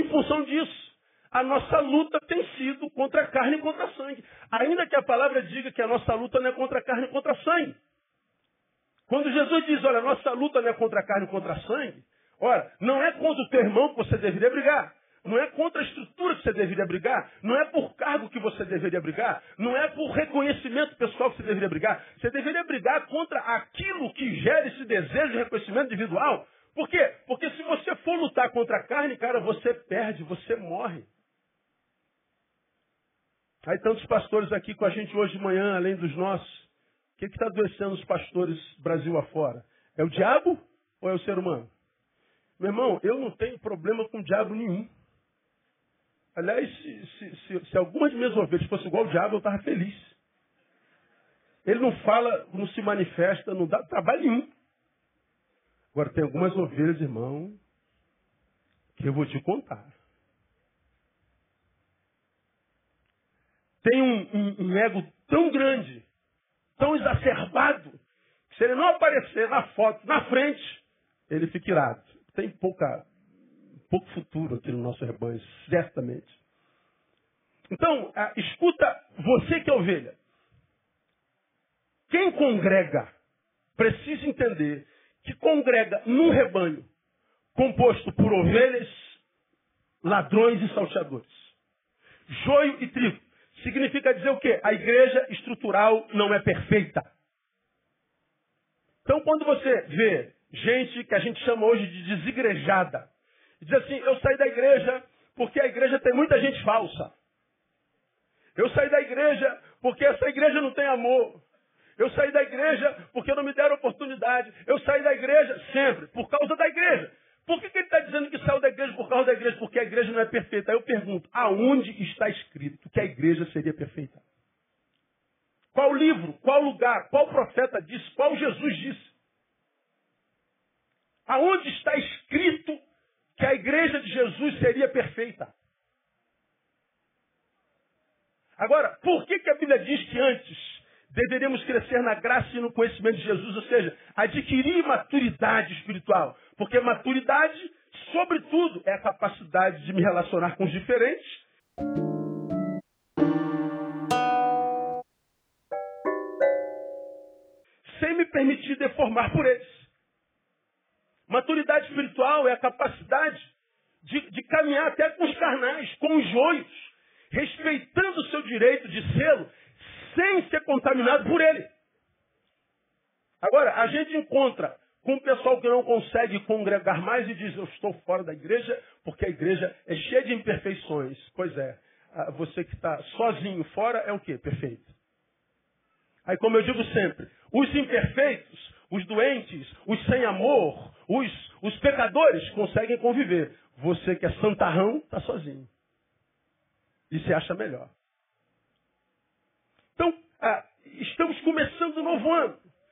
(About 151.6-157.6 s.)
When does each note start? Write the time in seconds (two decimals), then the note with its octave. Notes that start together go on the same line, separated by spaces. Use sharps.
151.78 A3 D4 C#5 F5
151.95 D#3 G#3 D#4 F4 A4
152.50 F#3 G3 D4 D#4 E5
153.17 D#3 E3 D4
154.11 B3
155.71 B4 D5 G5
156.05 D#4 F#4 G4 C5 D#5
156.40 C5 C#5 D#5 F5 G#5